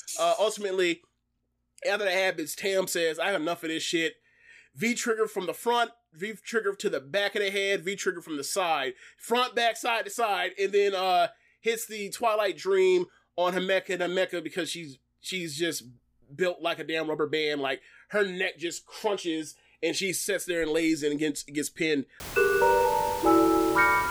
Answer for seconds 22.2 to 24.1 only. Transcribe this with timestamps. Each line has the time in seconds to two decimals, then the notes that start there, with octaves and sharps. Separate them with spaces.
22.36 G4 G#4 A#4 D6 F#6 E7
22.61 B4 D5 A#5
22.85 A5 A#5
23.23 E4 F#4 A4 D5 G#5 E6
23.75 B5 D6 F6 G6 A#6 C#7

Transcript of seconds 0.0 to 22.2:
Uh, ultimately, after that happens, Tam says, I have enough of this shit. V trigger from the front, V trigger to the back of the head, V trigger from the side, front, back, side to side, and then uh hits the Twilight Dream on Himeka and Himeka because she's she's just built like a damn rubber band. Like her neck just crunches and she sits there and lays and gets gets pinned.